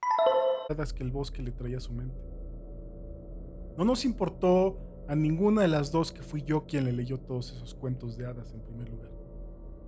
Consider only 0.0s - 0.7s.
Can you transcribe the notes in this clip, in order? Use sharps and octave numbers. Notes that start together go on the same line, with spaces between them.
B5
A5
E5
C5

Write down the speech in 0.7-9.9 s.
hadas que el bosque le traía a su mente. No nos importó a ninguna de las dos que fui yo quien le leyó todos esos cuentos de hadas en primer lugar.